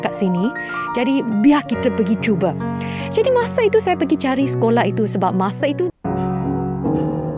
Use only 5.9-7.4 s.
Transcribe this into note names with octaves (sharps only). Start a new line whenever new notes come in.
C#2 C#3 F#3
C#2 C#3 F#3
E1 D#2 D#3 A#3 C#4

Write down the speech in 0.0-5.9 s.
kat sini. Jadi biar kita pergi cuba. Jadi masa itu saya pergi cari sekolah itu sebab masa itu